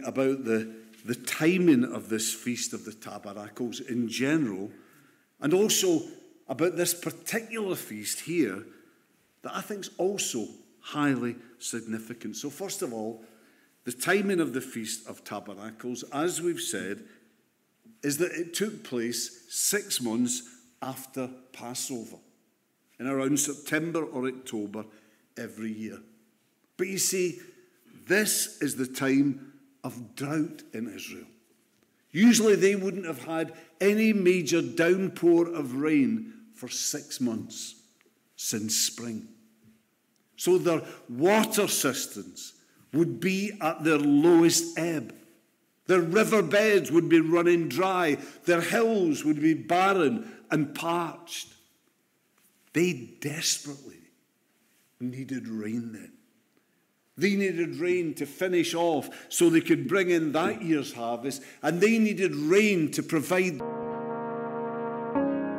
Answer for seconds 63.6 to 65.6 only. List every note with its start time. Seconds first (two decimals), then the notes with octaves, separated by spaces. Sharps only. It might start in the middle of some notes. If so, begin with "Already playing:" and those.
Already playing: C3 D#3 A#3
65.15 A#2 F3 G#3 C#4 D#4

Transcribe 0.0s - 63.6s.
about the the timing of this Feast of the Tabernacles in general, and also about this particular feast here that I think is also highly significant. So, first of all, the timing of the Feast of Tabernacles, as we've said, is that it took place six months after Passover, in around September or October every year. But you see, this is the time of drought in Israel. Usually they wouldn't have had any major downpour of rain for six months since spring. So their water systems would be at their lowest ebb. Their riverbeds would be running dry. Their hills would be barren and parched. They desperately needed rain then. They needed rain to finish off so they could bring in that year's harvest, and they needed rain to provide